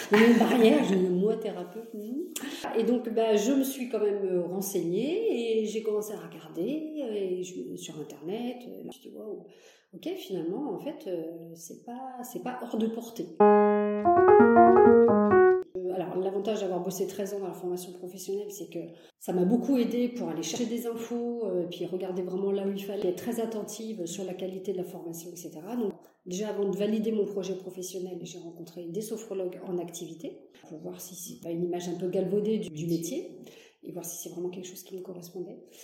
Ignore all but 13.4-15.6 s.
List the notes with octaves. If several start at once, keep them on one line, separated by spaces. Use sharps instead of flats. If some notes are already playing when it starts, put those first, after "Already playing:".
Already playing: G#3 G#4
F4
F#4
G#4
A#3 A#4
F4
F#4
G#4
A#3 A#4
G#3 G#4
F#4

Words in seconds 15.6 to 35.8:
Euh, alors, l'avantage d'avoir bossé 13 ans dans la formation professionnelle, c'est que ça m'a beaucoup aidé pour aller chercher des infos, euh, puis regarder vraiment là où il fallait, être très attentive sur la qualité de la formation, etc. Donc, déjà avant de valider mon projet professionnel, j'ai rencontré des sophrologues en activité pour voir si c'est pas une image un peu galvaudée du, métier et voir si c'est vraiment quelque chose qui me correspondait.